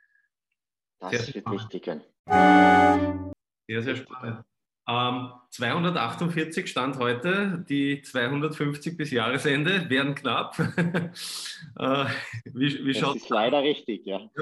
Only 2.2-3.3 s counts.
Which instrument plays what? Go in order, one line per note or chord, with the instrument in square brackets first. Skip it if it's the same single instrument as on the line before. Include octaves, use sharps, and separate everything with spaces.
[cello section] F#2 D4 [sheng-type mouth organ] G#4 [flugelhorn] F#5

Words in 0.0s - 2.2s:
Das sehr wird wichtig.